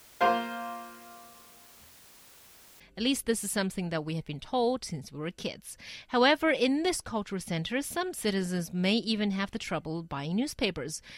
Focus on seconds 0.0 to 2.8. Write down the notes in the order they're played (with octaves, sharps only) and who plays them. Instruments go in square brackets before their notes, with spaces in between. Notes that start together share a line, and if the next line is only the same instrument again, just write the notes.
[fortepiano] A#3 F4 C5 F5